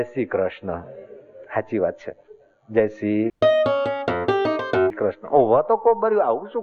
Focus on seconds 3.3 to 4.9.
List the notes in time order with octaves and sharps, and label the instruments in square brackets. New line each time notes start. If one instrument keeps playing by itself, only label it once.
[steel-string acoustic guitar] D#5
C#4
C#4
F2
G4
D#4
C5
F#2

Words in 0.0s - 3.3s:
શ્રી કૃષ્ણ. સાચી વાત છે. જય શ્રી